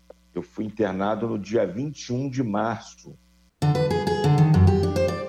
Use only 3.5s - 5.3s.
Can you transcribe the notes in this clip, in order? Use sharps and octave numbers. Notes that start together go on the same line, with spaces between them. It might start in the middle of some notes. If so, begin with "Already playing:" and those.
D3
B4
G#4
G#4
D3
D#3
F#2
G4
D4
C5
D5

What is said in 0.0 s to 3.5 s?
eu fui internado no dia 21 de março